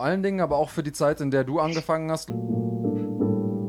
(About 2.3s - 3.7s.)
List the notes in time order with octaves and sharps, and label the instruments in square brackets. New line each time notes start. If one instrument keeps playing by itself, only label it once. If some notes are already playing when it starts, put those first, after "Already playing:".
Already playing: [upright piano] A#2 F#3 A3
A#2 F#3 A3
A2 G3 A#3 D4 A4
A2 G3 A#3 D4 A4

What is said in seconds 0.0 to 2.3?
allen Dingen, aber auch für die Zeit, in der du angefangen hast,